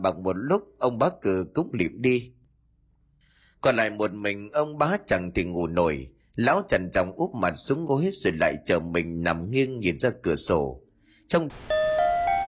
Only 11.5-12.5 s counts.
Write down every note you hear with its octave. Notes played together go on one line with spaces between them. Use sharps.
D#5
F5
G5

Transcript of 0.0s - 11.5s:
bạc một lúc, ông bá cử cũng lịm đi. Còn lại một mình, ông bá chẳng thì ngủ nổi lão trần trọng úp mặt xuống gối rồi lại chờ mình nằm nghiêng nhìn ra cửa sổ. Trong